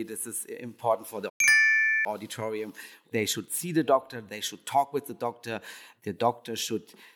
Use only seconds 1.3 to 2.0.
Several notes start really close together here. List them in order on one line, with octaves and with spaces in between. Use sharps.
D7 C#7 A6